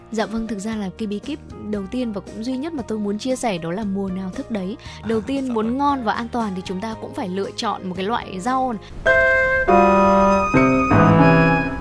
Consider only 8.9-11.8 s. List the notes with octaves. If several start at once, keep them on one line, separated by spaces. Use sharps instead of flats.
C5 E5 G6
G3 F4 F#4 F5 D#6
C3 C4 C#7
A1 G#2 E3
C3 C#4 G#5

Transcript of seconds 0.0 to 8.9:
Dạ vâng, thực ra là cái bí kíp đầu tiên và cũng duy nhất mà tôi muốn chia sẻ đó là mùa nào thức đấy. Đầu À, tiên dạ muốn vâng. ngon và an toàn thì chúng ta cũng phải lựa chọn một cái loại rau